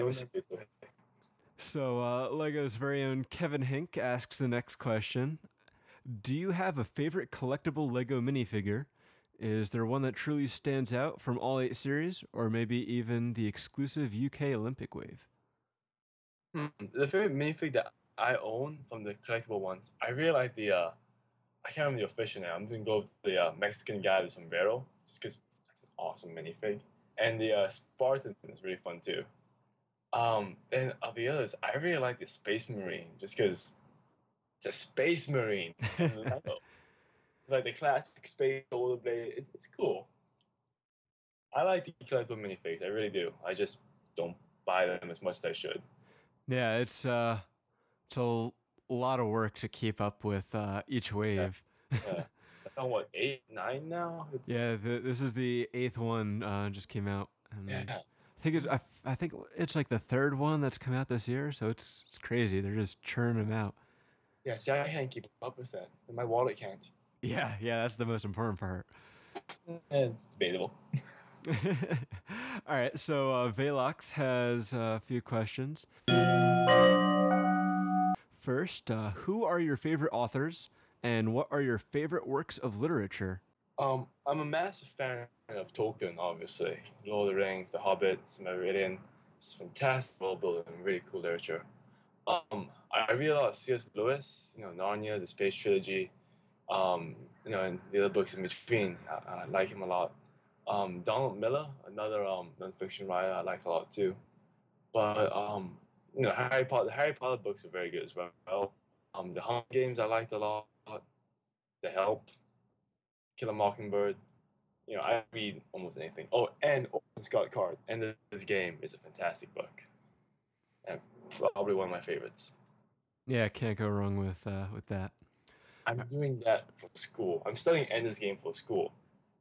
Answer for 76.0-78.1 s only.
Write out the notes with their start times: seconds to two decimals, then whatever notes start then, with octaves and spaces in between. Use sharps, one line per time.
76.08 B2 F3 F4 D#5 F#5
76.67 F#3 D4 C5 D5 D#6
77.31 F#5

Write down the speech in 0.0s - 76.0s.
Don't s- think it's okay. So, uh, Lego's very own Kevin Hink asks the next question Do you have a favorite collectible Lego minifigure? Is there one that truly stands out from all eight series, or maybe even the exclusive UK Olympic wave? Hmm, the favorite minifig that I own from the collectible ones I really like the uh I can't remember the official name I'm gonna go with the uh, Mexican guy with sombrero just because that's an awesome minifig and the uh, Spartan is really fun too um and of the others I really like the Space Marine just because it's a Space Marine like the classic space rollerblade. It's, it's cool. I like the collectible minifigs. I really do. I just don't buy them as much as I should. Yeah, it's uh, it's a lot of work to keep up with uh, each wave. Yeah. I know what eight, nine now. It's, Yeah, the, this is the eighth one. Uh, just came out. And yeah. I think it's I, I think it's like the third one that's come out this year. So it's it's crazy. They're just churning them out. Yeah. See, I can't keep up with that, and my wallet can't. Yeah, yeah, that's the most important part. It's debatable. All right, so uh, Velox has a few questions.